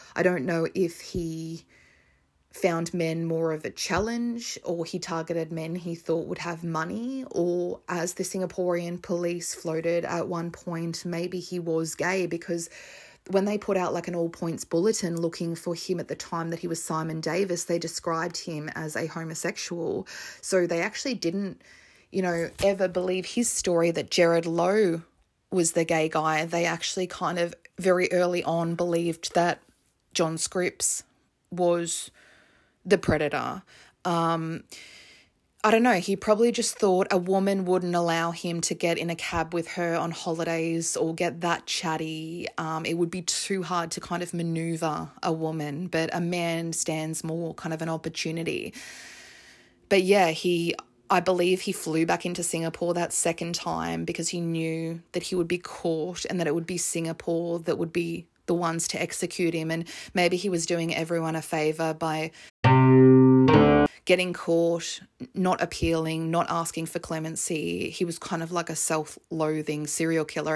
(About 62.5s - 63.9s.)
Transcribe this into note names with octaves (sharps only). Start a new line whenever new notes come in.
C3
D#3
D2 D3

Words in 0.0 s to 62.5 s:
I don't know if he found men more of a challenge or he targeted men he thought would have money or as the Singaporean police floated at one point maybe he was gay because when they put out like an all points bulletin looking for him at the time that he was Simon Davis, they described him as a homosexual. So they actually didn't, you know, ever believe his story that Jared Lowe was the gay guy. They actually kind of very early on believed that John Scripps was the predator. Um, I don't know, he probably just thought a woman wouldn't allow him to get in a cab with her on holidays or get that chatty. Um, it would be too hard to kind of maneuver a woman, but a man stands more kind of an opportunity. But yeah, he, I believe he flew back into Singapore that second time because he knew that he would be caught and that it would be Singapore that would be the ones to execute him. And maybe he was doing everyone a favor by